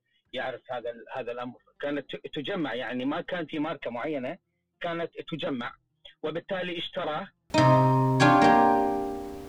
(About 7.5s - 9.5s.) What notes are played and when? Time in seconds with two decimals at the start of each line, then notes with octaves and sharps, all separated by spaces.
7.54 C3 D#4
8.20 D4 F4 G4 C#5
8.42 A#3 G4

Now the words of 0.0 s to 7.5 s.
يعرف هذا هذا الأمر. كانت تجمع يعني ما كان في ماركة معينة كانت تجمع. وبالتالي اشتراه